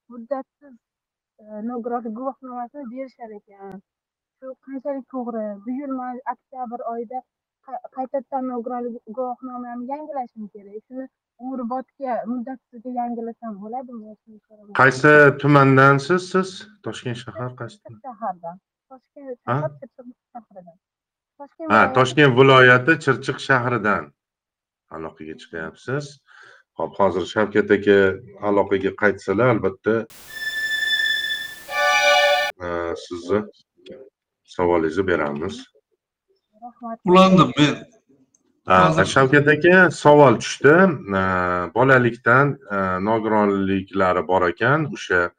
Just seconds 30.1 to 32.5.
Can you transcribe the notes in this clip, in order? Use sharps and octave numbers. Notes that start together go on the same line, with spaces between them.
A6
D5 F#5 G#5 D6